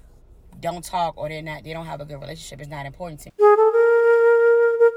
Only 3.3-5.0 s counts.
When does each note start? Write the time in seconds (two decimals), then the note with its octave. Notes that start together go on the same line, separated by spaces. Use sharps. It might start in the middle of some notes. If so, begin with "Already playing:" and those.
3.40 G#4
3.57 A4
3.73 A#4
4.79 A#4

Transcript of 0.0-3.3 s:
don't talk or they're not they don't have a good relationship, it's not important to